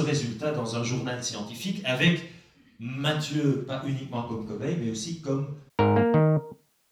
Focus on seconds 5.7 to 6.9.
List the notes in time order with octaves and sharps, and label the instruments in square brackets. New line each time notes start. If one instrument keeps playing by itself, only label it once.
[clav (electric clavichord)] G#2 A#4
A#3
D#3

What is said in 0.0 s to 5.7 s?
résultat dans un journal scientifique avec Mathieu, pas uniquement comme cobaye, mais aussi comme